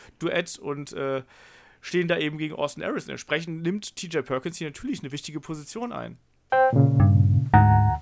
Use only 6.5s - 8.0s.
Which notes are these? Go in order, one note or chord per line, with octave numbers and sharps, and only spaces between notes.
C5 G5
A#2 C#3
G2
D2 G#2 F#5 A#5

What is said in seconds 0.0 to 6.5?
Duett und äh, stehen da eben gegen Austin. Und entsprechend nimmt TJ Perkins hier natürlich eine wichtige Position ein.